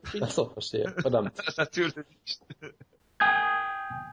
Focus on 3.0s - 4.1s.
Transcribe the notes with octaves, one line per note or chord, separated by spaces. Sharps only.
G5 G#5 D#6 G6 G#6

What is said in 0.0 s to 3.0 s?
bestätigt. Achso, verstehe. Verdammt. Natürlich nicht.